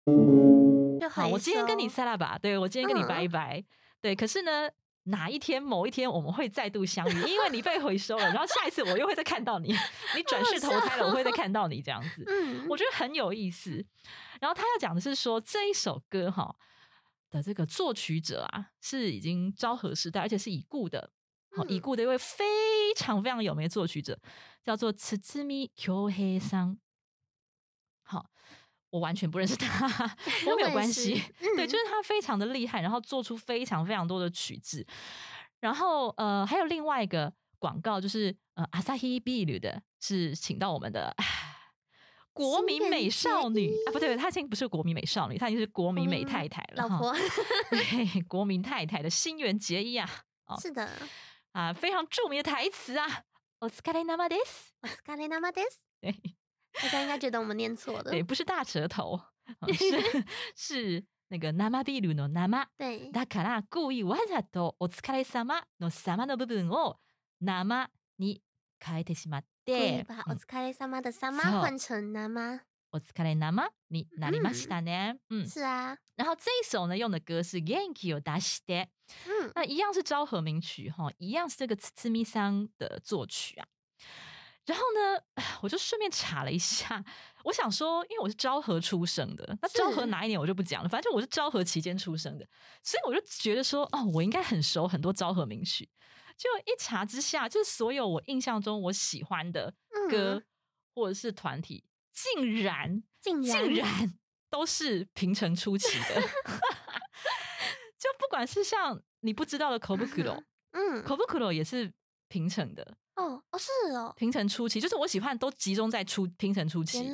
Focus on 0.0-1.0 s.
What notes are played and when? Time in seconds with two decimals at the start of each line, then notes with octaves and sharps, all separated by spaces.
0.07 D3
0.17 A2
0.27 C#3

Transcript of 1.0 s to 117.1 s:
好，我今天跟你收塞拉吧，对我今天跟你嗯拜一拜，对。可是呢，哪一天某一天我们会再度相遇，因为你被回收了，然后下一次我又会再看到你，你转世投胎了，我会再看到你这样子。嗯，我觉得很有意思。然后他要讲的是说这一首歌哈的这个作曲者啊是已经昭和时代，而且是已故的，好、嗯已故的一位非常非常有名的作曲者，叫做慈之米 Q 黑桑。好，我完全不认识他，我没有关系。嗯对，就是他非常的厉害，然后做出非常非常多的曲子。然后呃，还有另外一个广告，就是呃，Asahi Biru 的，是请到我们的。唉国民美少女啊，不对，她已经不是国民美少女，她已经是国民美太太了。哈老婆对， 国民太太的新垣结衣啊，哦是的，啊，非常著名的台词啊，お疲れ様です。我是咖喱妈妈 des，对大家应该觉得我们念错了对，，不是大舌头，呃是是那个生ビールの生。对，だから故意わざとお疲れ様の様の部分を生に変えてしまっ 故意て、把うん我是咖喱萨妈的萨妈そう换成拿妈，お疲れ生になりましたね。嗯，是啊，然后这一首呢用的歌是元気を出して，嗯，那一样是昭和名曲哈，一样是这个つみ桑的作曲啊。然后呢，我就顺便查了一下，我想说，因为我是昭和出生的，那是昭和哪一年我就不讲了，反正我是昭和期间出生的，所以我就觉得说，哦，我应该很熟很多昭和名曲。就一查之下，就是所有我印象中我喜欢的嗯歌、或者是团体，竟然竟然竟然都是平成初期的，就不管是像你不知道的 Kobukuro，Kobukuro 嗯，也是 平成的，哦哦是哦，平成初期，就是我喜欢都集中在初平成初期原。